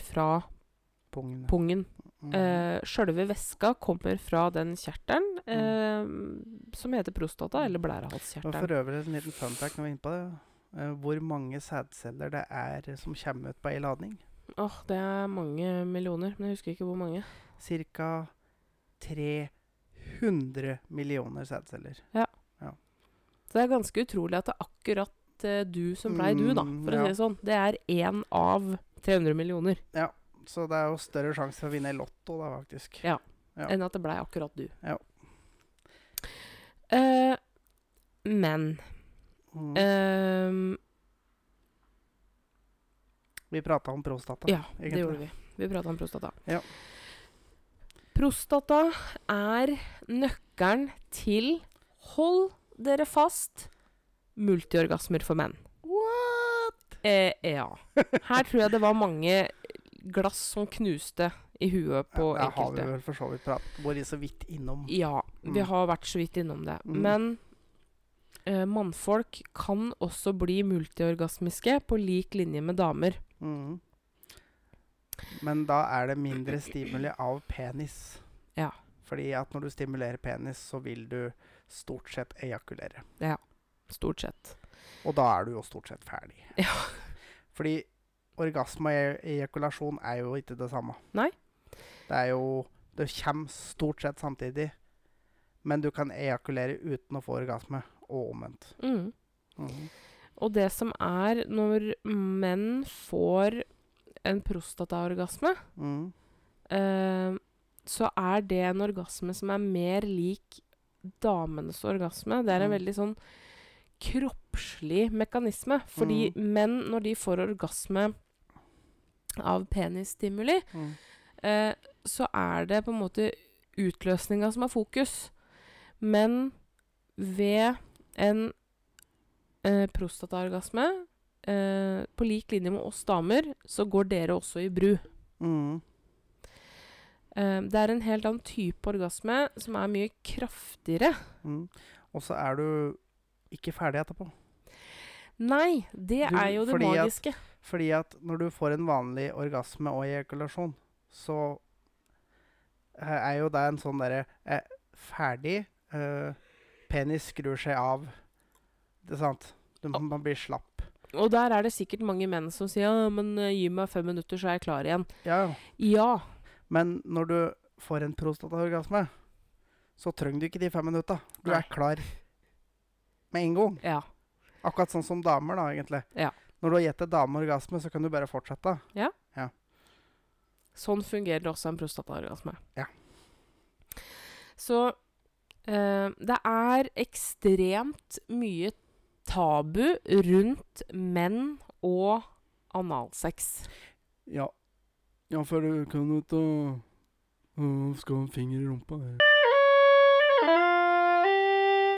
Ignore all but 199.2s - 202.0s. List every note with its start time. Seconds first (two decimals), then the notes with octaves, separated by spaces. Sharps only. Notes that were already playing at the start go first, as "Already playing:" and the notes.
Already playing: D5
199.44 A#4
199.52 C#5
200.21 D5
200.30 C#5
200.38 A#4
200.43 D4
200.47 E4
200.56 F4
201.24 G4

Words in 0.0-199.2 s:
fra Pungen. pungen. Mm. Eh, Sjølve væska kommer fra den kjertelen eh, som heter prostata, eller Og for blærehalskjertelen. øvrig en liten fun fact når vi er inne på det. eh, hvor mange sædceller det er som kommer ut på ei ladning. Åh, det er mange millioner, men jeg husker ikke hvor mange. Cirka 300 millioner sædceller. Ja. Så det er ganske utrolig at det er akkurat eh, du som blei du, da, Mm, for å si det sånn. Det er én av 300 millioner, Ja, så det er jo større sjanse for å vinne Lotto, da, faktisk. Ja. Ja. enn at det blei akkurat du. Ja. Uh, men Mm. uh, vi prata om prostata. Ja, det gjorde vi. Vi prata om prostata. Ja. Prostata er nøkkelen til Hold dere fast multiorgasmer for menn. What?! Eh, ja. Her tror jeg det var mange glass som knuste i huet på ja, det har vi vel for så vidt prat, vært så vidt innom. Ja, vi Mm. har vært så vidt innom det. Mm. Men eh, mannfolk kan også bli multiorgasmiske på lik linje med damer. Mm. Men da er det mindre stimuli av penis. Ja. Fordi at når du stimulerer penis, så vil du stort sett ejakulere. Stort sett. Og da er du jo stort sett ferdig. Ja. Fordi orgasme og e- ejakulasjon er jo ikke det samme. Nei. Det er jo Det kommer stort sett samtidig. Men du kan ejakulere uten å få orgasme, og omvendt. Mm. Mhm. Og det som er når menn får en prostataorgasme, mm. eh, så er det en orgasme som er mer lik damenes orgasme. Det er en Mm. veldig sånn kroppslig mekanisme. Fordi menn, når de får orgasme av penisstimuli, mm. eh, så er det på en måte utløsninga som er fokus. Men ved en eh, prostataorgasme, eh, på lik linje med oss damer, så går dere også i bru. Mm. Eh, det er en helt annen type orgasme som er mye kraftigere. Mm. Og så er du ikke ferdig etterpå. Nei, det Du, er jo det fordi at- magiske. Fordi at når du får en vanlig orgasme og ejakulasjon, så eh, er jo det en sånn derre eh, Ferdig. eh, penis skrur seg av. Det er sant? Du, man blir slapp. Og der er det sikkert mange menn som sier ja, men eh, gi meg fem minutter, så er jeg klar igjen. Ja, ja. Ja. Men når du får en prostataorgasme, så trenger du ikke de fem minutta. Du Nei. er klar med en gang. Ja. Akkurat sånn som damer, da, egentlig. Ja. Når du har gitt en dame orgasme, så kan du bare fortsette. Sånn fungerer også en prostataorgasme. Ja. Så øh, det er ekstremt mye tabu rundt menn og analsex. Ja. Ja, for du kan jo ta Skal ha en finger i rumpa.